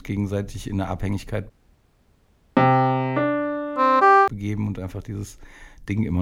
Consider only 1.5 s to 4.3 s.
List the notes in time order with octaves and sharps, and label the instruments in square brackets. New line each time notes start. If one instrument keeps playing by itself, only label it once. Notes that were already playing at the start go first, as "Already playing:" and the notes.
[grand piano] C3
D4
[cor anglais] C4
G4